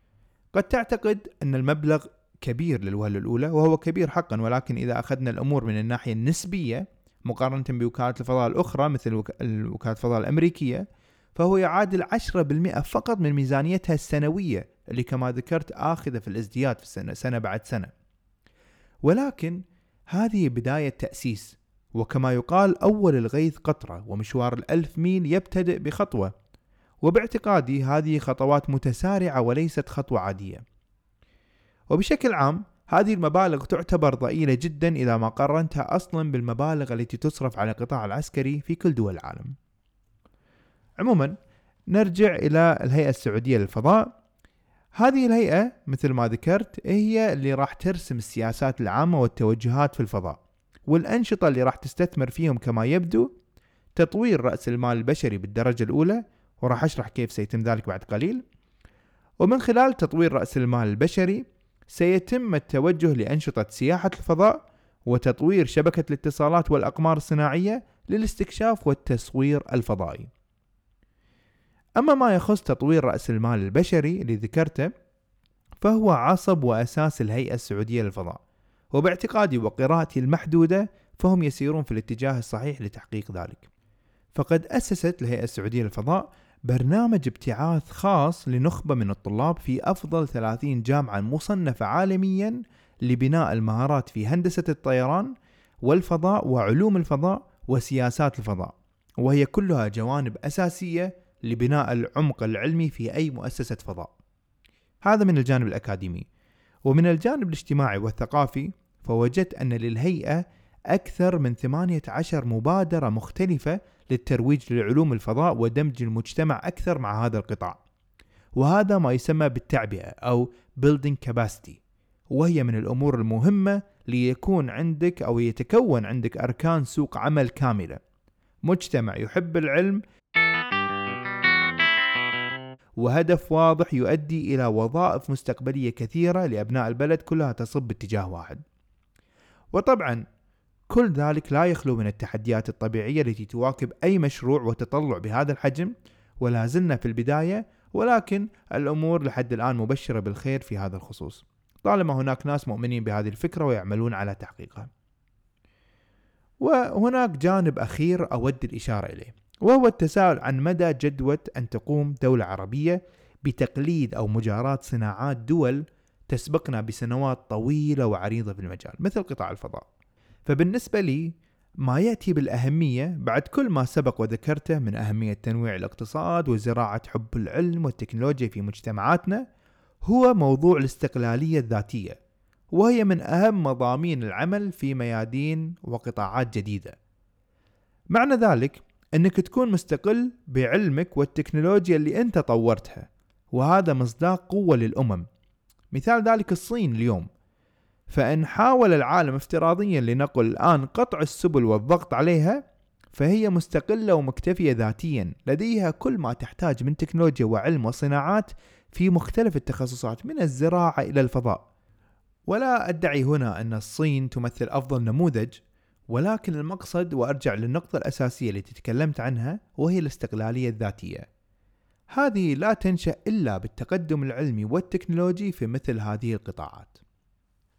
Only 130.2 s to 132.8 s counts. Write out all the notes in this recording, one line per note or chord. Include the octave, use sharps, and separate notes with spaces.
E3 A4
B3
G2 G4
G2
B2
G3
E2 F#4
C4
A3 E4
C4
B2
B2
C3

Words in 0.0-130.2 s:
قد تعتقد أن المبلغ كبير للوهلة الأولى وهو كبير حقا ولكن إذا أخذنا الأمور من الناحية النسبية مقارنة بوكالة الفضاء الأخرى مثل وكالة الفضاء الأمريكية فهو يعادل 10% فقط من ميزانيتها السنوية اللي كما ذكرت آخذة في الازدياد في السنة سنة بعد سنة. ولكن هذه بداية تأسيس وكما يقال أول الغيث قطرة ومشوار الألف ميل يبتدئ بخطوة. وباعتقادي هذه خطوات متسارعة وليست خطوة عادية. وبشكل عام هذه المبالغ تعتبر ضئيلة جدا إذا ما قارنتها أصلا بالمبالغ التي تصرف على القطاع العسكري في كل دول العالم. عموما نرجع إلى الهيئة السعودية للفضاء. هذه الهيئة مثل ما ذكرت هي اللي راح ترسم السياسات العامة والتوجهات في الفضاء والأنشطة اللي راح تستثمر فيهم كما يبدو تطوير رأس المال البشري بالدرجة الأولى وراح أشرح كيف سيتم ذلك بعد قليل. ومن خلال تطوير رأس المال البشري سيتم التوجه لأنشطة سياحة الفضاء وتطوير شبكة الاتصالات والأقمار الصناعية للاستكشاف والتصوير الفضائي. أما ما يخص تطوير رأس المال البشري اللي ذكرته فهو عصب وأساس الهيئة السعودية للفضاء. وباعتقادي وقراءتي المحدودة فهم يسيرون في الاتجاه الصحيح لتحقيق ذلك. فقد أسست الهيئة السعودية للفضاء برنامج ابتعاث خاص لنخبة من الطلاب في أفضل 30 جامعة مصنفة عالميا لبناء المهارات في هندسة الطيران والفضاء وعلوم الفضاء وسياسات الفضاء. وهي كلها جوانب أساسية لبناء العمق العلمي في أي مؤسسة فضاء. هذا من الجانب الأكاديمي. ومن الجانب الاجتماعي والثقافي فوجدت أن للهيئة أكثر من 18 مبادرة مختلفة للترويج لعلوم الفضاء ودمج المجتمع أكثر مع هذا القطاع. وهذا ما يسمى بالتعبئة أو building capacity. وهي من الأمور المهمة ليكون عندك أو يتكون عندك أركان سوق عمل كاملة. مجتمع يحب العلم